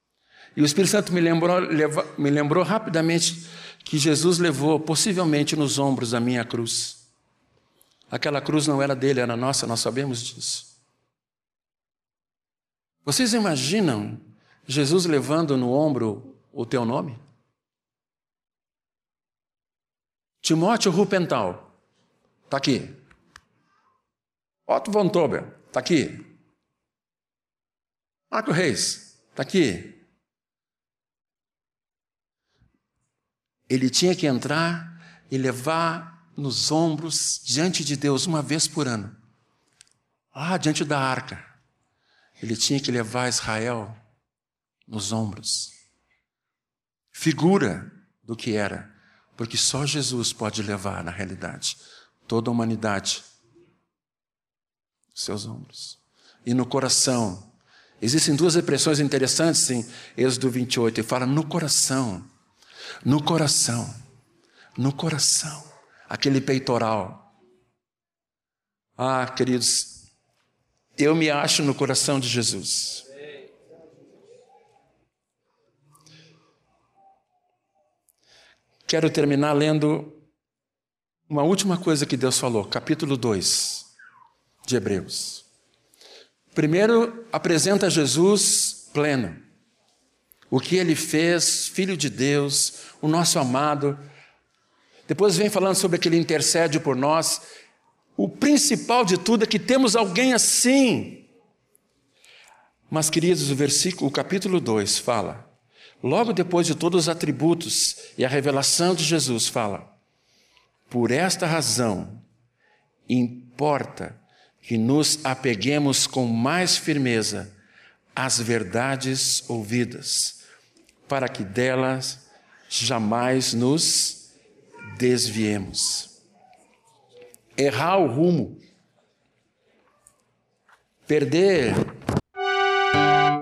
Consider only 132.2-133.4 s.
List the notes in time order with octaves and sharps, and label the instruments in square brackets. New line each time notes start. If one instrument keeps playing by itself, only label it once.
[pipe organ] G4 F#5
[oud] D3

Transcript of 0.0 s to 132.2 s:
E o Espírito Santo me lembrou, me lembrou rapidamente que Jesus levou, possivelmente, nos ombros a minha cruz. Aquela cruz não era dele, era nossa, nós sabemos disso. Vocês imaginam Jesus levando no ombro o teu nome? Timóteo Rupental, está aqui. Otto von Tober, está aqui. Marco Reis, está aqui. Ele tinha que entrar e levar nos ombros diante de Deus uma vez por ano. Lá diante da arca. Ele tinha que levar Israel nos ombros. Figura do que era, porque só Jesus pode levar, na realidade, toda a humanidade seus ombros. E no coração. Existem duas expressões interessantes em Êxodo 28. Ele fala no coração. No coração, no coração, aquele peitoral. Ah, queridos, eu me acho no coração de Jesus. Quero terminar lendo uma última coisa que Deus falou, capítulo 2 de Hebreus. Primeiro, apresenta Jesus pleno o que ele fez, Filho de Deus, o nosso amado. Depois vem falando sobre aquele intercede por nós. O principal de tudo é que temos alguém assim. Mas, queridos, o versículo, o capítulo 2 fala, logo depois de todos os atributos e a revelação de Jesus, fala: Por esta razão, importa que nos apeguemos com mais firmeza às verdades ouvidas para que delas jamais nos desviemos. Errar o rumo, perder